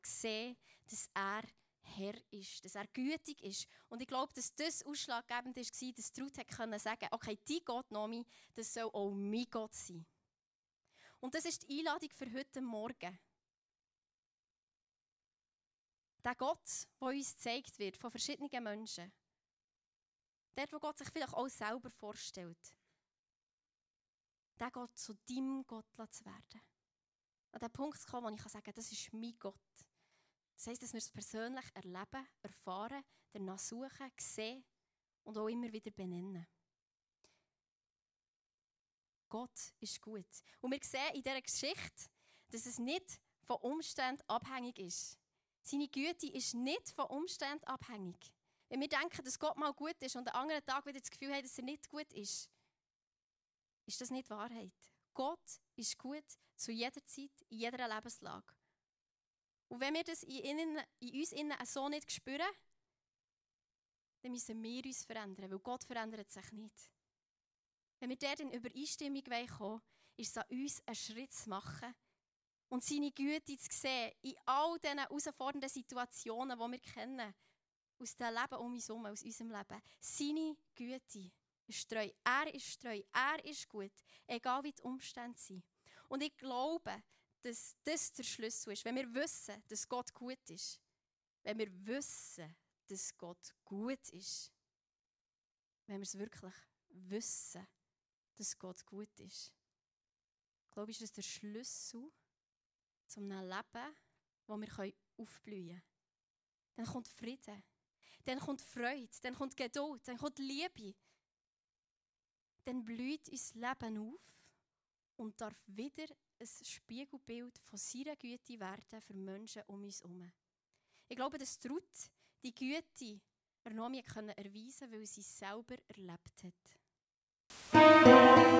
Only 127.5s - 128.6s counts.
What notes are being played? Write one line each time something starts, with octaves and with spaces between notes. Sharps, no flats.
D#4 E4
B3 C4
E4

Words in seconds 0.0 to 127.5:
gesehen, dass er Herr ist, dass er gütig ist. Und ich glaube, dass das ausschlaggebend war, dass Ruth sagen konnte, okay, dein Gott, Nomi, das soll auch mein Gott sein. Und das ist die Einladung für heute Morgen. Der Gott, der uns gezeigt wird von verschiedenen Menschen. Der, wo Gott sich vielleicht auch selber vorstellt. Der Gott zu deinem Gott zu werden. An den Punkt zu kommen, wo ich sagen kann, das ist mein Gott. Das heisst, dass wir es persönlich erleben, erfahren, danach suchen, sehen und auch immer wieder benennen. Gott ist gut. Und wir sehen in dieser Geschichte, dass es nicht von Umständen abhängig ist. Seine Güte ist nicht von Umständen abhängig. Wenn wir denken, dass Gott mal gut ist und am anderen Tag wieder das Gefühl haben, dass er nicht gut ist, ist das nicht Wahrheit. Gott ist gut zu jeder Zeit, in jeder Lebenslage. Und wenn wir das in, innen, in uns innen so nicht spüren, dann müssen wir uns verändern, weil Gott verändert sich nicht. Wenn wir dort in Übereinstimmung kommen ist es an uns, einen Schritt zu machen und seine Güte zu sehen in all diesen herausfordernden Situationen, die wir kennen, aus dem Leben um uns herum, aus unserem Leben. Seine Güte ist treu. Er ist treu. Er ist gut, egal wie die Umstände sind. Und ich glaube, dass das der Schlüssel ist. Wenn wir wissen, dass Gott gut ist, wenn wir wissen, dass Gott gut ist, wenn wir es wirklich wissen, dass Gott gut ist, glaube ich, ist das der Schlüssel zu einem Leben, wo wir aufblühen können. Dann kommt Frieden, dann kommt Freude, dann kommt Geduld, dann kommt Liebe. Dann blüht unser Leben auf und darf wieder ein Spiegelbild von seiner Güte werden für Menschen um uns herum. Ich glaube, dass Ruth die Güte Ernomie können erweisen weil sie es selber erlebt hat.